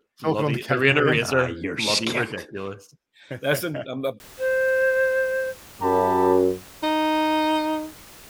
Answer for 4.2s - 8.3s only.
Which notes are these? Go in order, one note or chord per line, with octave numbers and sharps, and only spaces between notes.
C5
F#2 G4 A5 B5
D#4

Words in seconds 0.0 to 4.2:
Bloody, arena razor. Ah, you're bloody ridiculous. Listen, I'm,